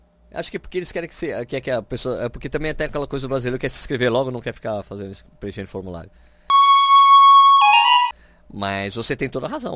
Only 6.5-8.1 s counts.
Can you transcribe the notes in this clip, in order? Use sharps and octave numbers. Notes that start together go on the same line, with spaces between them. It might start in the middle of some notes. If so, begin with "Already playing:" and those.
Already playing: C#6
G#5
A#5
B5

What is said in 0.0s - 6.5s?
Acho que é porque eles querem que, se, que, que a pessoa. É porque também tem aquela coisa do brasileiro que quer se inscrever logo, não quer ficar fazendo preenchendo formulário.